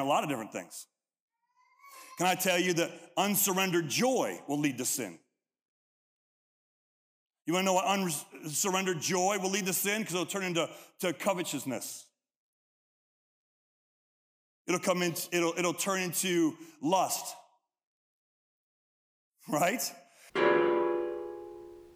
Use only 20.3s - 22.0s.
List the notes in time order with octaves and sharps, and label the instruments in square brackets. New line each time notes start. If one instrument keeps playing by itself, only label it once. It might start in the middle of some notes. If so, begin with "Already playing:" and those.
[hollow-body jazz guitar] F4 G4 G#4 B4 C#5 D5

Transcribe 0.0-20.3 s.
lot of different things. Can I tell you that unsurrendered joy will lead to sin? You want to know what unsurrendered joy will lead to sin? Because it'll turn into to covetousness. It'll come in, it'll, it'll turn into lust. Right?